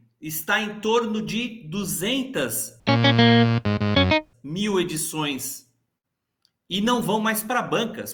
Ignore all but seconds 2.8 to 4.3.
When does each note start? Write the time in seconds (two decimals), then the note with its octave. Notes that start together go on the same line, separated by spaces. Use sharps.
2.89 A#2 C#4
3.04 C#4
3.19 A#3
3.65 G#2
3.81 G#2
3.96 F#2 C#4
4.11 D#4